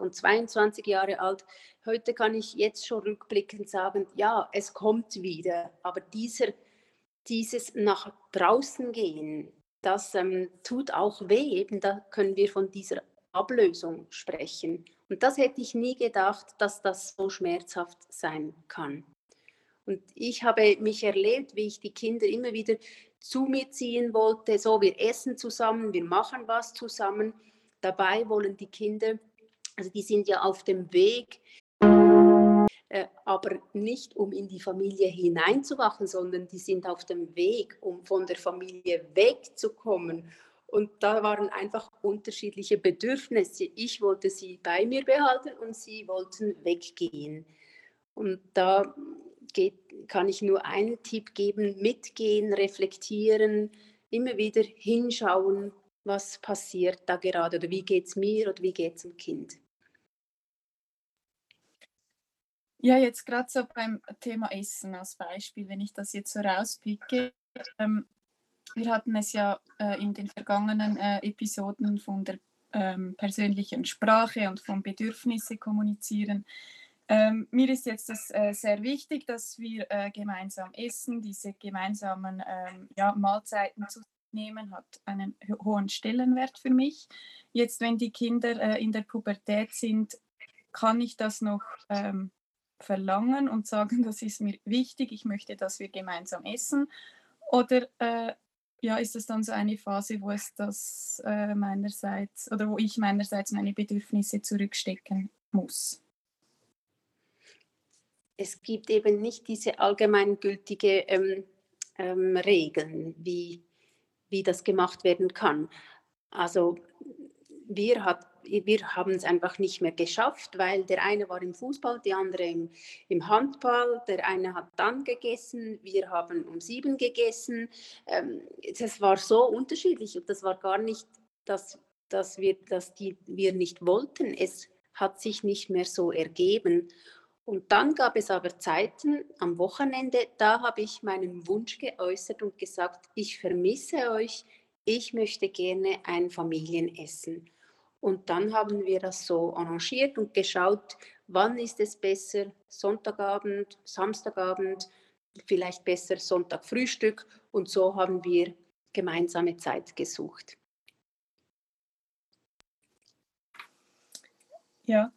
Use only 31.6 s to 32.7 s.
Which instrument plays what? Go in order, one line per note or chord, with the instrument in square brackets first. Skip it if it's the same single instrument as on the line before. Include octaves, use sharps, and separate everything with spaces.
[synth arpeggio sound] G#3 [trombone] F4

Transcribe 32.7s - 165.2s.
äh, aber nicht um in die Familie hineinzuwachen, sondern die sind auf dem Weg, um von der Familie wegzukommen. Und da waren einfach unterschiedliche Bedürfnisse. Ich wollte sie bei mir behalten und sie wollten weggehen. Und da geht, kann ich nur einen Tipp geben, mitgehen, reflektieren, immer wieder hinschauen, was passiert da gerade oder wie geht es mir oder wie geht es dem Kind. Ja, jetzt gerade so beim Thema Essen als Beispiel, wenn ich das jetzt so rauspicke, ähm, wir hatten es ja äh, in den vergangenen äh, Episoden von der ähm, persönlichen Sprache und von Bedürfnisse kommunizieren. Ähm, mir ist jetzt das äh, sehr wichtig, dass wir äh, gemeinsam essen. Diese gemeinsamen ähm, ja, Mahlzeiten zu nehmen hat einen hohen Stellenwert für mich. Jetzt, wenn die Kinder äh, in der Pubertät sind, kann ich das noch ähm, verlangen und sagen, das ist mir wichtig, ich möchte, dass wir gemeinsam essen. Oder äh, ja, ist es dann so eine Phase, wo es das äh, meinerseits oder wo ich meinerseits meine Bedürfnisse zurückstecken muss? Es gibt eben nicht diese allgemeingültige ähm, ähm, Regeln, wie, wie das gemacht werden kann. Also wir, hat, wir haben es einfach nicht mehr geschafft, weil der eine war im Fußball, die andere im, im Handball, der eine hat dann gegessen, wir haben um sieben gegessen. Ähm, das war so unterschiedlich und das war gar nicht, dass, dass, wir, dass die, wir nicht wollten. Es hat sich nicht mehr so ergeben. Und dann gab es aber Zeiten am Wochenende, da habe ich meinen Wunsch geäußert und gesagt, ich vermisse euch, ich möchte gerne ein Familienessen. Und dann haben wir das so arrangiert und geschaut, wann ist es besser, Sonntagabend, Samstagabend, vielleicht besser Sonntagfrühstück. Und so haben wir gemeinsame Zeit gesucht. Ja,